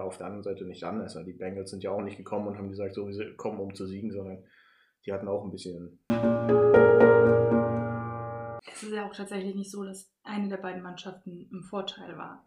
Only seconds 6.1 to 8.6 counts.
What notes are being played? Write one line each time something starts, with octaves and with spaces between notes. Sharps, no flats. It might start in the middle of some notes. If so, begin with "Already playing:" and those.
Already playing: A#2
A#2
A#2 G#4
A#2 A#4
A#2 A#4
A#2
A#2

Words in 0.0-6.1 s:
auf der anderen Seite nicht anders. Also die Bengals sind ja auch nicht gekommen und haben gesagt, so, wir kommen um zu siegen, sondern die hatten auch ein bisschen.